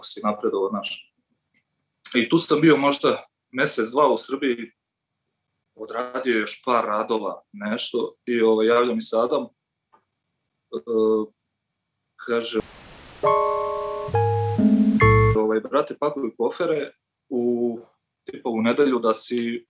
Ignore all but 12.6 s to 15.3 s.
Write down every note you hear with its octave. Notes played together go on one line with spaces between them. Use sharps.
G#4 D5 D#5 A5 C6 C#6
G#2 A#4 G#5
G#3 A3 C4
B1 A2 A4 C#6 A6 C7